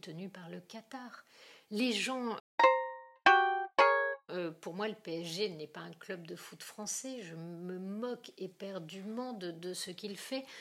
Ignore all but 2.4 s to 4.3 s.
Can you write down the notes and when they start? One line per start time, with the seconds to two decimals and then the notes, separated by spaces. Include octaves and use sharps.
2.59 C5 A#5
3.26 F#4 G4 G5
3.78 G#4 A#4 C#5